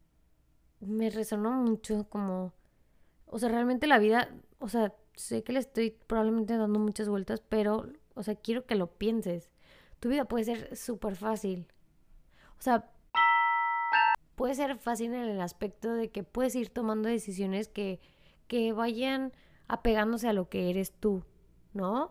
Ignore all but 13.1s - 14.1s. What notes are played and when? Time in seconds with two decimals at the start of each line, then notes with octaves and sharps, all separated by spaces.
13.15 A#5 E6 B6 G7
13.92 A5 A#5 G6 A6 E7 F7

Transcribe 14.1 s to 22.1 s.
puede ser fácil en el aspecto de que puedes ir tomando decisiones que, que vayan apegándose a lo que eres tú, ¿no?